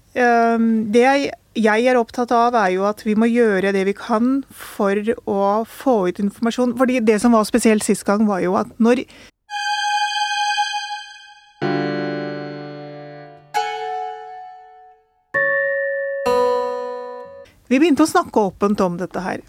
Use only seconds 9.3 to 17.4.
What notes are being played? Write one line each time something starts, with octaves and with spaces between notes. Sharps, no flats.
G#5 G6
D3 G3 F4 F#4
A4 F#5 G#5
C#5 A6 A#6
B3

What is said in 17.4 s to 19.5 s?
vi begynte å snakke åpent om dette her.